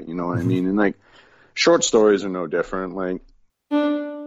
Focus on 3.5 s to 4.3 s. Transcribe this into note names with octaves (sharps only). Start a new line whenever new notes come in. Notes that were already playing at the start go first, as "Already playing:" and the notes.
D4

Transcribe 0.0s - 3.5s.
You know what mm-hmm. I mean? And like short stories are no different. Like